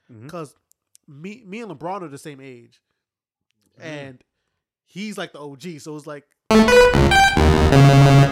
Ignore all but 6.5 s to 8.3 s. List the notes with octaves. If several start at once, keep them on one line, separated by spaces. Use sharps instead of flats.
A3
B4
C#2
G5
D#2
C#3